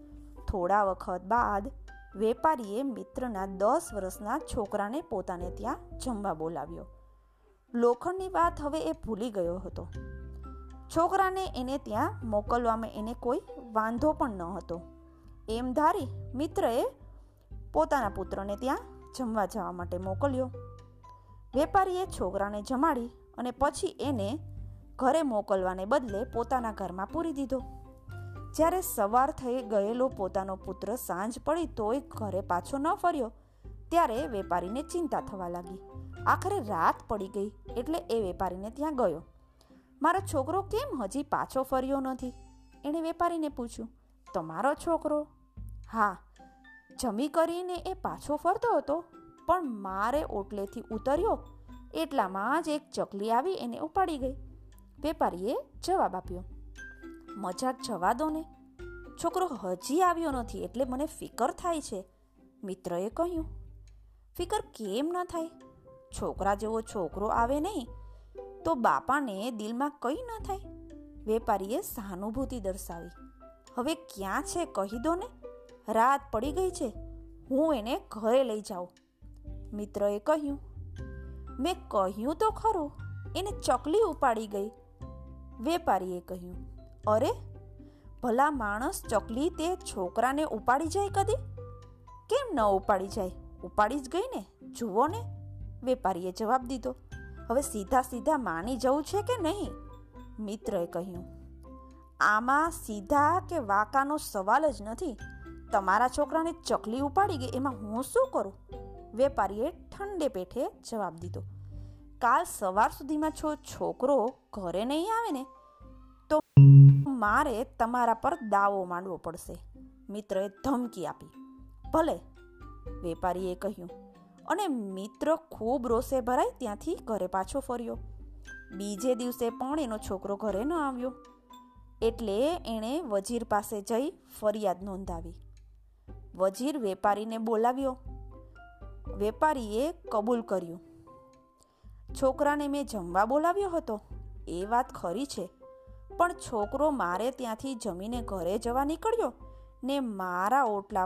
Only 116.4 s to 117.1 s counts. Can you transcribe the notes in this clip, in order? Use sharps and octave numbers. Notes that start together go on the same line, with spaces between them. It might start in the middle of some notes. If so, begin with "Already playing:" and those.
C#3